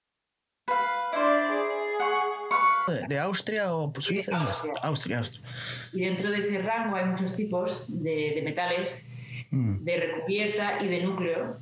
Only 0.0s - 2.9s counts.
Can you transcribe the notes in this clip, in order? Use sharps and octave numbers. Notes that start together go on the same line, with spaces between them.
B4 F5
D4 E4 C5 D5
G#4
F#5 C#6
B4 F5 C#6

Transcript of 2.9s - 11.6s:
De, Austria o Suiza. Austria. Austria, Y dentro de ese rango hay muchos tipos de, metales, mm. de recubierta y de núcleo.